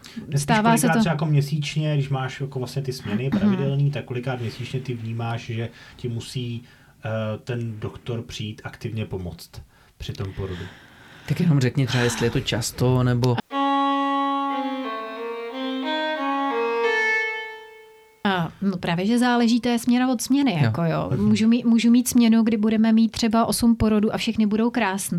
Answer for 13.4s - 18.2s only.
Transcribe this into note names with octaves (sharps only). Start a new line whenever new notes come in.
C#4
C4
A3
A#3
C4
D#4
C#4
A#3
A4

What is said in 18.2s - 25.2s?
A, no právě, že záleží, to je směra od směny. Jo. Jako jo. Můžu, mít, můžu mít směnu, kdy budeme mít třeba 8 porodů a všechny budou krásné.